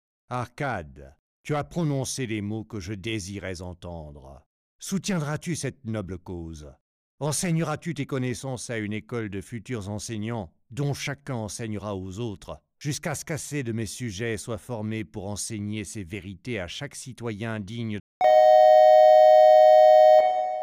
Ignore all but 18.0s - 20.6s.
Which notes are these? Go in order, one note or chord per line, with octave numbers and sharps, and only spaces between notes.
D#5 F#5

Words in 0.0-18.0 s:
Arcade, tu as prononcé les mots que je désirais entendre. Soutiendras-tu cette noble cause? Enseigneras-tu tes connaissances à une école de futurs enseignants dont chacun enseignera aux autres, jusqu'à ce qu'assez de mes sujets soient formés pour enseigner ces vérités à chaque citoyen digne